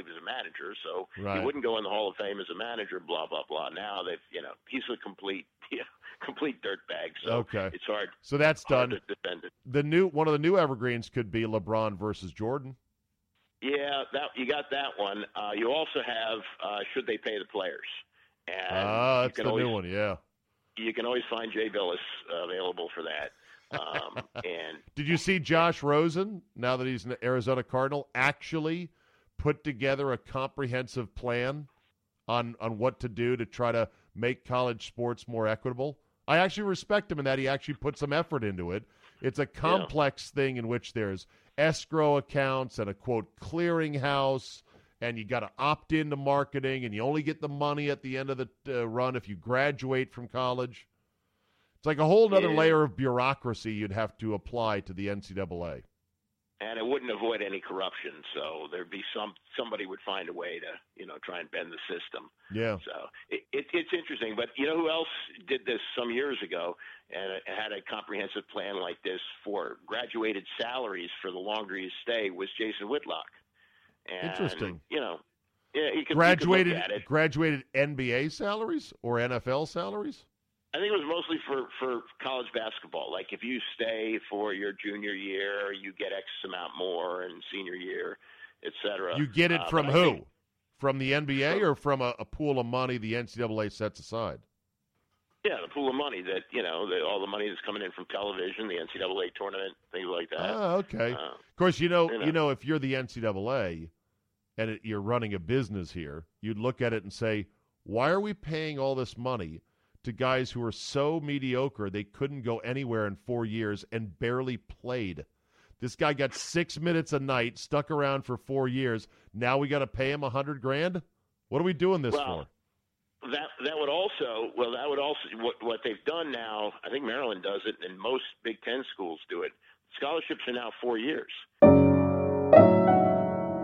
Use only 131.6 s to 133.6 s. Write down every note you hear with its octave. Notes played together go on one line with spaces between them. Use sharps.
F#2 C#3 F#3 D5
D#5
A2 F#3 E5
F#5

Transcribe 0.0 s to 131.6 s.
was a manager, so Right. he wouldn't go in the Hall of Fame as a manager. Blah blah blah. Now they've you know he's a complete you know, complete dirtbag. So Okay. it's hard. So that's hard done. to defend it. The new one of the new evergreens could be LeBron versus Jordan. Yeah, that you got that one. Uh, you also have uh, should they pay the players? And Ah, that's the always, new one. Yeah. you can always find Jay Bilas uh, available for that. Um, and Did you see Josh Rosen, now that he's an Arizona Cardinal, actually put together a comprehensive plan on on what to do to try to make college sports more equitable? I actually respect him in that he actually put some effort into it. It's a complex thing in which there's escrow accounts and a quote clearinghouse, and you got to opt into marketing, and you only get the money at the end of the uh, run if you graduate from college. It's like a whole other Yeah. layer of bureaucracy you'd have to apply to the NCAA. And it wouldn't avoid any corruption. So there'd be some somebody would find a way to you know try and bend the system. Yeah. So it, it, it's interesting. But you know who else did this some years ago and had a comprehensive plan like this for graduated salaries for the longer you stay was Jason Whitlock. And, Interesting. You know, yeah, you could, graduated You could look at it. graduated NBA salaries or NFL salaries? I think it was mostly for for college basketball. Like if you stay for your junior year, you get X amount more, and senior year, et cetera. You get it Uh, from who? think- from the NBA or from a, a pool of money the NCAA sets aside? Yeah, the pool of money that you know, the, all the money that's coming in from television, the NCAA tournament, things like that. Oh, okay. Uh, of course, you know, you know. you know, if you're the NCAA and it, you're running a business here, you'd look at it and say, "Why are we paying all this money to guys who are so mediocre they couldn't go anywhere in four years and barely played?" This guy got six minutes a night, stuck around for four years. Now we got to pay him a hundred grand. What are we doing this Well, for? That that would also well that would also what what they've done now. I think Maryland does it, and most Big Ten schools do it. Scholarships are now four years.